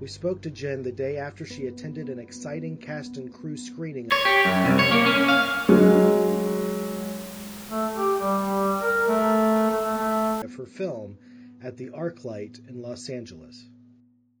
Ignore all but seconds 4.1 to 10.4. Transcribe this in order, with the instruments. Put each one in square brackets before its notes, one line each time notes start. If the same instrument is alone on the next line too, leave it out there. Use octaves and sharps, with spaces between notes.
[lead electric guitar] C#5
G4
F#2
C2
C#5
A#3
C#4
F5
[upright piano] F#3 G#3
[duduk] A3
G4
G3
A#4
A3
A3
A3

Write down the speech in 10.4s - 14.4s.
of her film at the ArcLight in Los Angeles.